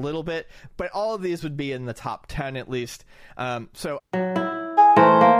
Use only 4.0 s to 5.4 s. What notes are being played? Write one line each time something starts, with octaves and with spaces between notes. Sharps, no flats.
F#3
E4
G#4
E3 A3 A#4 C5
A#3